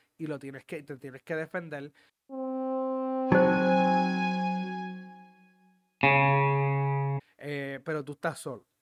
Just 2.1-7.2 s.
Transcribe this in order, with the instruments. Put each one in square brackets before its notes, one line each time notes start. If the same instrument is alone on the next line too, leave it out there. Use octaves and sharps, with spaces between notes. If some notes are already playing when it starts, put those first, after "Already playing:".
[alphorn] C4
[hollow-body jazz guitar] F#3 [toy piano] D#4 C5 [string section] G#5
[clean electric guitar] C#3